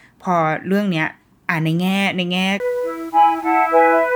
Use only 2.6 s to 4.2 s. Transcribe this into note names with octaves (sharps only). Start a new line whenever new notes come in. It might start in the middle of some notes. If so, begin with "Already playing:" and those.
Already playing: B4
E4
E4 G#5 B5
G#5
E4 F#5 A5
B4 E5 G#5
E5